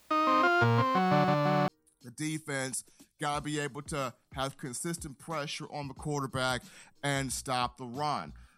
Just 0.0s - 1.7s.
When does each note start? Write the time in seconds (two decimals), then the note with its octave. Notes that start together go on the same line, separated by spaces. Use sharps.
0.11 D#4
0.27 C4
0.43 F4
0.61 A#2
0.78 C4
0.95 F#3
1.11 D3
1.28 D3
1.45 F#3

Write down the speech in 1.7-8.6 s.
the defense got to be able to have consistent pressure on the quarterback and stop the run.